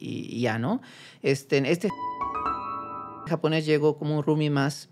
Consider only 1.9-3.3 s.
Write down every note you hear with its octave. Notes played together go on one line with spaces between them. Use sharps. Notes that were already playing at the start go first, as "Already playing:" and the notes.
Already playing: B5
C#6
D#6
E6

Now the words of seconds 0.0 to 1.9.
y- y ya, ¿no? Este, este